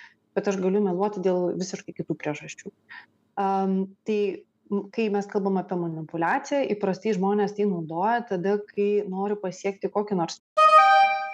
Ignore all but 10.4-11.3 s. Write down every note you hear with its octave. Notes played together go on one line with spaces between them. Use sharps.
D#5
D#5
G5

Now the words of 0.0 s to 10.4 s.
bet aš galiu meluoti dėl visiškai kitų priežasčių. Um, tai kai mes kalbam apie manipulaciją, įprastai žmonės tai naudoja tada, kai nori pasiekti kokį nors